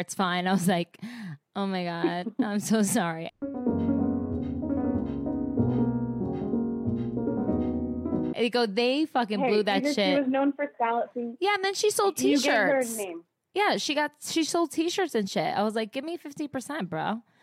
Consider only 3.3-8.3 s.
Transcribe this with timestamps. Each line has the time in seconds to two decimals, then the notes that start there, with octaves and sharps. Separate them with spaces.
3.42 C#4
3.54 B3
3.66 F#1 F#2 E3 G#3 A#3
3.88 C#4
3.98 G#3 B3
4.30 E1 D#2 C#3
4.62 D#4
4.69 C#4
4.77 B3
4.84 A#3 C#4
4.94 C#2 C#3 G#3
5.26 B3 D#4
5.57 B1 B2 G#3 A#3
5.67 B3
5.78 A#3
6.20 D#2 C#3 F#3
6.41 G#3
6.53 A#3
6.85 B1 A#2 G#3
7.17 A#3
7.27 A#3 C#4
7.37 G#3 B3
7.48 E1 D#2 C#3 F#3 B3 D#4
8.05 E4
8.12 D#3 F#3 B3 D#4